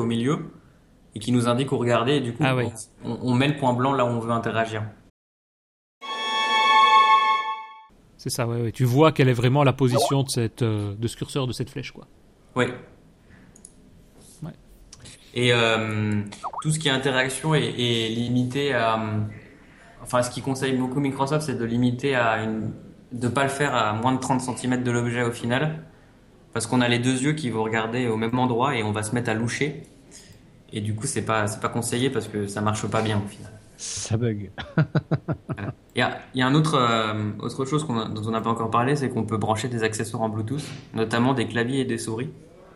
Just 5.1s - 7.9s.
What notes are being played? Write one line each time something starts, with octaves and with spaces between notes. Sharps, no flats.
A5 C#6